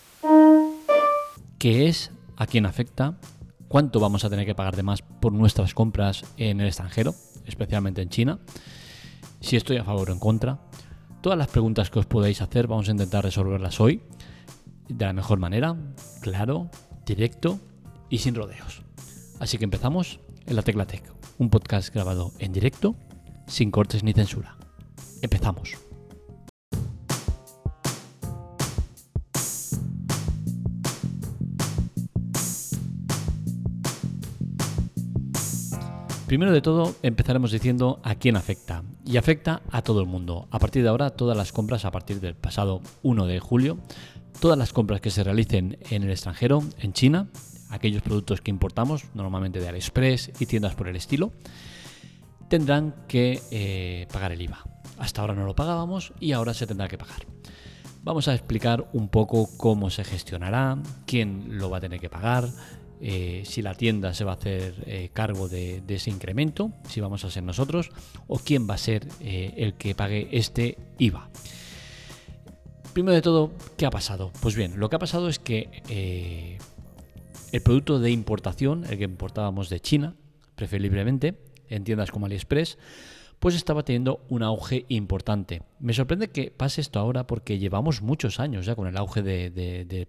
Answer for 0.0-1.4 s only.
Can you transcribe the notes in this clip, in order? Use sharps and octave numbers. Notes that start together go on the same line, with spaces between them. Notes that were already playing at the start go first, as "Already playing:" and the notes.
D#4
D5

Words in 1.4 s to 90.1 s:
qué es, a quién afecta, cuánto vamos a tener que pagar de más por nuestras compras en el extranjero, especialmente en China, si estoy a favor o en contra. Todas las preguntas que os podáis hacer vamos a intentar resolverlas hoy de la mejor manera, claro, directo y sin rodeos. Así que empezamos en la Tecla Tech, un podcast grabado en directo, sin cortes ni censura. Empezamos. Primero de todo, empezaremos diciendo a quién afecta. Y afecta a todo el mundo. A partir de ahora, todas las compras, a partir del pasado 1 de julio, todas las compras que se realicen en el extranjero, en China, aquellos productos que importamos, normalmente de AliExpress y tiendas por el estilo, tendrán que eh, pagar el IVA. Hasta ahora no lo pagábamos y ahora se tendrá que pagar. Vamos a explicar un poco cómo se gestionará, quién lo va a tener que pagar, eh, si la tienda se va a hacer eh, cargo de, ese incremento, si vamos a ser nosotros, o quién va a ser eh, el que pague este IVA. Primero de todo, ¿qué ha pasado? Pues bien, lo que ha pasado es que el producto de importación, el que importábamos de China, preferiblemente, en tiendas como AliExpress, pues estaba teniendo un auge importante. Me sorprende que pase esto ahora porque llevamos muchos años ya con el auge de